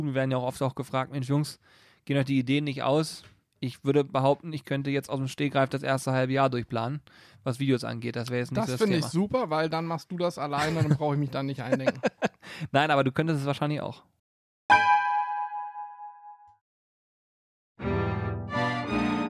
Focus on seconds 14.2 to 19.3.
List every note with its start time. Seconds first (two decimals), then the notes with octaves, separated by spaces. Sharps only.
14.70 G#5 B5 G6 D7
17.80 E2 G#2 B2 G3
18.52 B2 D4 D5 F5 B5
18.87 A#1 A#2 D3 G#3 D#4 D#6